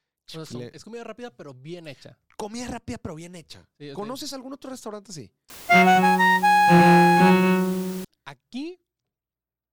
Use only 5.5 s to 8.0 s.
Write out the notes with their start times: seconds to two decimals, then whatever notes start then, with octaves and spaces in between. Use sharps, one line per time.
5.70 F#3 F5
5.86 F#5
6.03 G#5
6.19 A#5
6.43 G#5
6.69 F3
7.18 F#3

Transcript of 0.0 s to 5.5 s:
O sea, son- Chick-fil-A- es comida rápida, pero bien hecha. Comida rápida, pero bien hecha. Sí, ¿Conoces algún otro restaurante así?